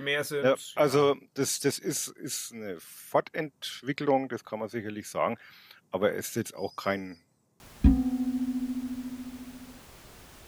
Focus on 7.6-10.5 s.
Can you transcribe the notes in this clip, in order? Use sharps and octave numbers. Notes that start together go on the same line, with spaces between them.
B3 C4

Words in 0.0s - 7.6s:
mehr sind. Ja, also das, das ist, ist eine Fortentwicklung, das kann man sicherlich sagen aber es ist jetzt auch kein